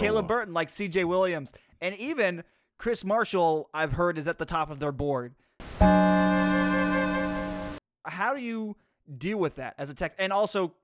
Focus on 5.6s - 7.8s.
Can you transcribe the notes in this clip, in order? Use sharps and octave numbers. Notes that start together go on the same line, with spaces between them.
F#3 D4 C5 D#5 G#5